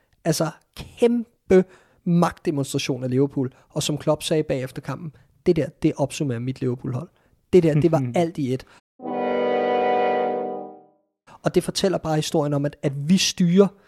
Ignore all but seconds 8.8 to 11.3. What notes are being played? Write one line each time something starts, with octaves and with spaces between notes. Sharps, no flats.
A2 D#3 G3 B3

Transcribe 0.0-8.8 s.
Altså kæmpe magtdemonstration af Liverpool, og som Klopp sagde bagefter kampen, det der, det opsummerer mit Liverpool-hold. Det der, det var alt i et.